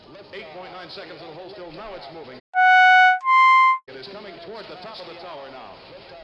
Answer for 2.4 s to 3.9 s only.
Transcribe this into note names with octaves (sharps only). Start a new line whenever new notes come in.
F#5
C6